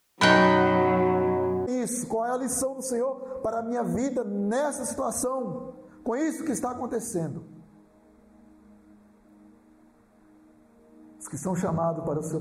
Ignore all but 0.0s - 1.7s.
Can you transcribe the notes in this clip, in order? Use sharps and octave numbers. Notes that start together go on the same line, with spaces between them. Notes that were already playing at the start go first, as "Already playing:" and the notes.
F#2 B2 F#3 B3 D#4 G5 B5 F#6